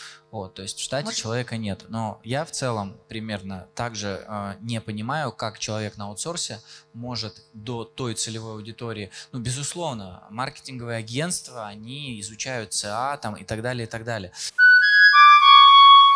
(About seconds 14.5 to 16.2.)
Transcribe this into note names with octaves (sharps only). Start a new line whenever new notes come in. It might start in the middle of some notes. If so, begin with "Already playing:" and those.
F#6
G#6
D6
C#6